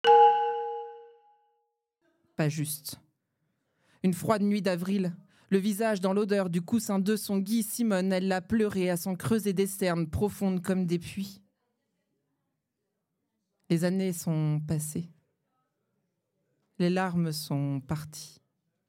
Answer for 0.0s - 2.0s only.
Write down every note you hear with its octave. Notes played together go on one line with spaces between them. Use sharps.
A#4 G#5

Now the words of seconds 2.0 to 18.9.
pas juste. Une froide nuit d'avril, le visage dans l'odeur du coussin de son Guy, Simone, elle l'a pleuré à son creuset des cernes profondes comme des puits. Les années sont passées. Les larmes sont parties.